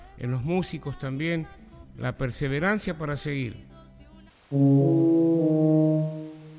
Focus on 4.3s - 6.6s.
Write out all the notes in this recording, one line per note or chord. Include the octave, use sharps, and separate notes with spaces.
C#3
E3
D#3